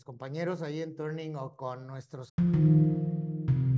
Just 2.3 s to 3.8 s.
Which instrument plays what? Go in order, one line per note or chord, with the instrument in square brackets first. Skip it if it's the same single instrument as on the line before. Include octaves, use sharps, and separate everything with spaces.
[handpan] F3
D#3
C3